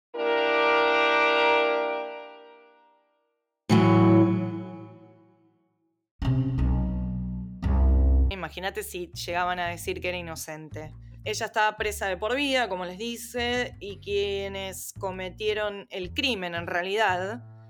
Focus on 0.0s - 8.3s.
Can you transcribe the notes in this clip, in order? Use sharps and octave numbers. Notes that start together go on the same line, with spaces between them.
A#3 D4 E4 G4 A#4
A2 E3 F#3
C3 C#4
B1 D#4
C2 F#2